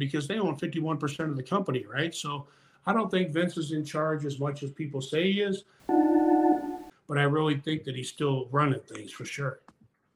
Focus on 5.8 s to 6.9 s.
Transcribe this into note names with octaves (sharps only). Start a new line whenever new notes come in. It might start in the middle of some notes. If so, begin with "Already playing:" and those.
D4 D#4 F4 F#5 A5